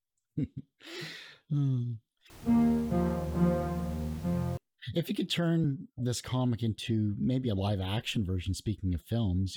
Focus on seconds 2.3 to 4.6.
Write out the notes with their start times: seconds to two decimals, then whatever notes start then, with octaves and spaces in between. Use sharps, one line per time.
2.46 D#2 A#3
2.90 D#2 F3
3.34 D#2 F3
3.79 D#2
4.23 F2 C3 F3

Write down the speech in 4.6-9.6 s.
If you could turn this comic into maybe a live action version, speaking of films,